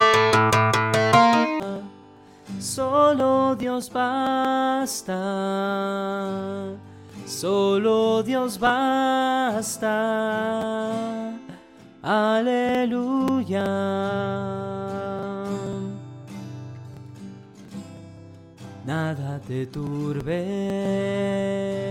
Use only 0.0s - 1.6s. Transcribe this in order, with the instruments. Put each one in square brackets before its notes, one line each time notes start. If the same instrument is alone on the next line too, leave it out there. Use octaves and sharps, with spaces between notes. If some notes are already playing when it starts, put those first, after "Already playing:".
Already playing: [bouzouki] A3 [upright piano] D6
[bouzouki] A2
A2
A2
A2
A3
[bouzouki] A#3 [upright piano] C6
[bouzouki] D#4